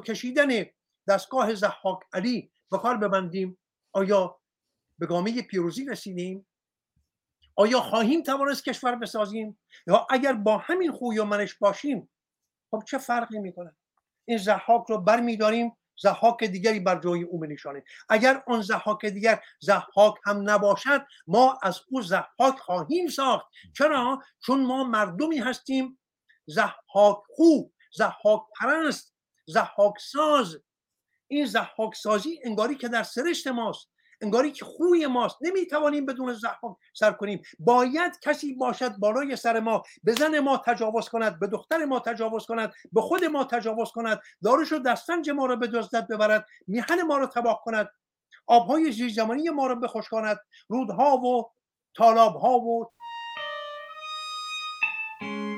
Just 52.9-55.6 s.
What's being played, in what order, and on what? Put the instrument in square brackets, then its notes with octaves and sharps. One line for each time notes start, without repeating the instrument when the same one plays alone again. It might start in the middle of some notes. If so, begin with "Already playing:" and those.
[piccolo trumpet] A#5
[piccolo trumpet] D5 [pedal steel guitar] D#5
[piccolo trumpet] D#6
[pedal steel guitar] A5
[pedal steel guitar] G#3 C#4 [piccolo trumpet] C6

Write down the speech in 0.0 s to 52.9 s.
کشیدن دستگاه زحاک علی به کار ببندیم آیا به گامه پیروزی رسیدیم؟ آیا خواهیم توانست کشور بسازیم؟ یا اگر با همین خوی و منش باشیم خب چه فرقی می‌کنه این زحاک رو برمیداریم زحاک دیگری بر جای او نشانه اگر آن زحاک دیگر زحاک هم نباشد ما از او زحاک خواهیم ساخت. چرا؟ چون ما مردمی هستیم. زحاک خو زحاک پرست زحاک ساز. این زحاک سازی انگاری که در سرشت ماست انگاری که خوی ماست. نمی‌توانیم بدون زحاک سر کنیم. باید کسی باشد بالای سر ما به زن ما تجاوز کند به دختر ما تجاوز کند به خود ما تجاوز کند دارش و دستنج ما را به دزدت ببرد میهن ما را تباه کند آبهای زیرزمینی ما را بخشکاند رودها و تالابها و